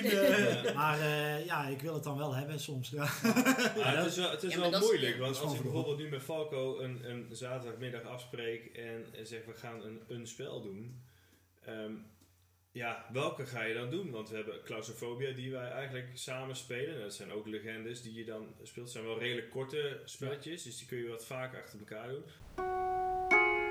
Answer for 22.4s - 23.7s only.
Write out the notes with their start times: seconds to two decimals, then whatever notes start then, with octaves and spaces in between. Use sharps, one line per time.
22.58 F#4
23.31 F4 G#4 C#7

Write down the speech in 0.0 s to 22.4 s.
eh, maar eh, ja, ik wil het dan wel hebben soms. Ja. Ja, het is wel, het is wel is- moeilijk, want is als ik bijvoorbeeld nu met Falco een, een zaterdagmiddag afspreek en zeg we gaan een, een spel doen. ehm, ja, welke ga je dan doen? Want we hebben Claustrophobia die wij eigenlijk samen spelen. En dat zijn ook legendes die je dan speelt. Het zijn wel redelijk korte spelletjes, dus die kun je wat vaker achter elkaar doen.